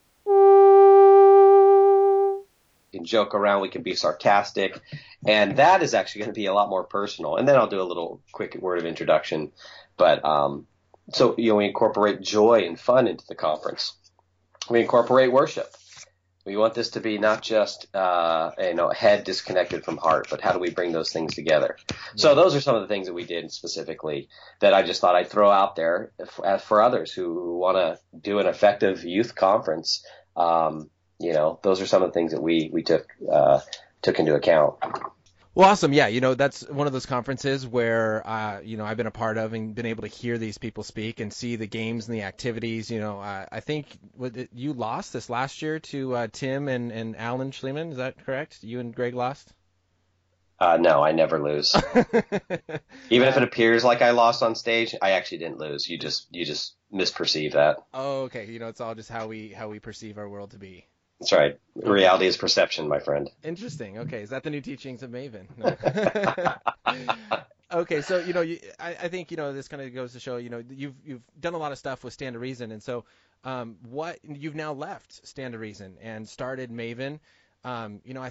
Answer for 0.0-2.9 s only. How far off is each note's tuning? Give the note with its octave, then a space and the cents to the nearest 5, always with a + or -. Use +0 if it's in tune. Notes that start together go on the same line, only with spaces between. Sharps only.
G4 +5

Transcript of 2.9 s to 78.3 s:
can joke around, we can be sarcastic, and that is actually going to be a lot more personal. And then I'll do a little quick word of introduction. But um, so you know, we incorporate joy and fun into the conference. We incorporate worship. We want this to be not just uh, you know head disconnected from heart, but how do we bring those things together? Yeah. So those are some of the things that we did specifically that I just thought I'd throw out there for, for others who want to do an effective youth conference. Um, you know, those are some of the things that we we took uh, took into account. Well, awesome. Yeah, you know, that's one of those conferences where, uh, you know, I've been a part of and been able to hear these people speak and see the games and the activities. You know, uh, I think it, you lost this last year to uh, Tim and, and Alan Shlemon. Is that correct? You and Greg lost? Uh, no, I never lose. Even if it appears like I lost on stage, I actually didn't lose. You just you just misperceive that. Oh, okay. You know, it's all just how we how we perceive our world to be. That's right. Reality is perception, my friend. Interesting. Okay, is that the new teachings of Maven? No. okay, so you know, you, I, I think you know this kind of goes to show you know you've you've done a lot of stuff with Stand to Reason, and so um, what you've now left Stand to Reason and started Maven. Um, you know, I